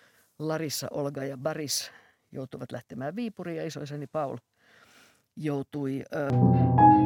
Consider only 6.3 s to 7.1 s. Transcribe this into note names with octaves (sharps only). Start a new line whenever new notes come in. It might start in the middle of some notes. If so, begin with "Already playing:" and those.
Already playing: B2 G5
F2
C3
G#2 G#5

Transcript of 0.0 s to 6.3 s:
Larissa, Olga ja Baris joutuvat lähtemään Viipuriin ja isoisäni Paul– joutui